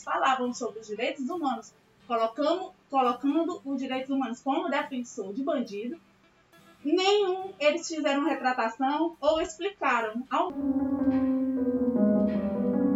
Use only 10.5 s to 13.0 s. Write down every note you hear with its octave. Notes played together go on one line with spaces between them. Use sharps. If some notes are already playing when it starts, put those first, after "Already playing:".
Already playing: C#4 D4
C4
C#4
C#4
C4
B3
A#3
G#3
G#3
G3
B3
C#4